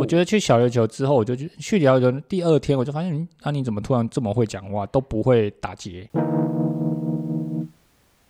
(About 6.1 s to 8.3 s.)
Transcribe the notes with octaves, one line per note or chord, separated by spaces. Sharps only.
D3 E3 A#3 D#4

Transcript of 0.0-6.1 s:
我觉得去小琉球之后，我就去去小琉球第二天，我就发现，嗯，那你怎么突然这么会讲话，都不会打结？